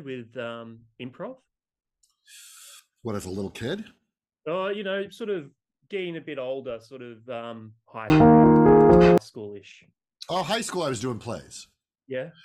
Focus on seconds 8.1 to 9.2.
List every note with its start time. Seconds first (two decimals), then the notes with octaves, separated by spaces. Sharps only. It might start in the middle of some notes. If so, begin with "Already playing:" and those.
Already playing: D#3
8.20 A#3
8.43 F4
8.66 G#4
8.89 F3